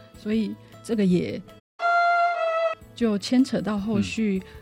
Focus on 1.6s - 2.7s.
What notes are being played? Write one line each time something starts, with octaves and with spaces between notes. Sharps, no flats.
F5
E5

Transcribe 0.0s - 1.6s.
所以这个也